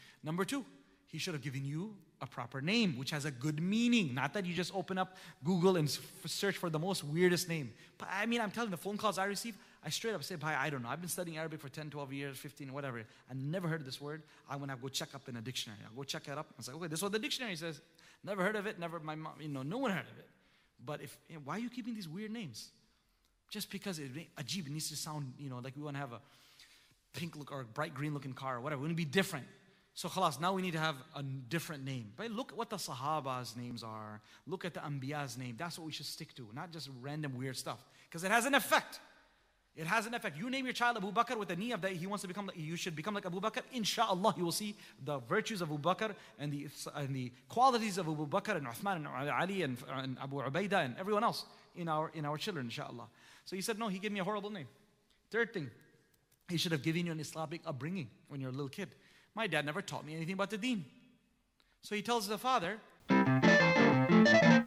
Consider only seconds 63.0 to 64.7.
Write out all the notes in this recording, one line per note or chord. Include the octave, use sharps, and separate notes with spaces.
G3 C4
C3
F3 A3 D4
D5
E2 C5
D3 G3 A#3 D4
C3
F3 A3
A2 D5
E5
E3 A#3 C5 D5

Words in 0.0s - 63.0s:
Number two, he should have given you a proper name, which has a good meaning. Not that you just open up Google and search for the most weirdest name. But I mean, I'm telling the phone calls I receive, I straight up say, Bhai, I don't know. I've been studying Arabic for 10, 12 years, 15, whatever. I never heard this word. I want to go check up in a dictionary. I'll go check it up. I was like, okay, this is what the dictionary says. Never heard of it, never, my mom, you know, no one heard of it. But if, you know, why are you keeping these weird names? Just because it, eh, ajib, it needs to sound, you know, like we want to have a pink look or a bright green looking car or whatever. Want to be different. So khalas, now we need to have a different name. But look at what the Sahaba's names are. Look at the Anbiya's name. That's what we should stick to, not just random weird stuff. Because it has an effect. It has an effect. You name your child Abu Bakr with the niyah that he wants to become, like you should become like Abu Bakr. Inshallah, you will see the virtues of Abu Bakr and the, and the qualities of Abu Bakr and Uthman and Ali and, and Abu Ubaidah and everyone else in our, in our children, inshallah. So he said, no, he gave me a horrible name. Third thing, he should have given you an Islamic upbringing when you're a little kid. My dad never taught me anything about the deen. So he tells the father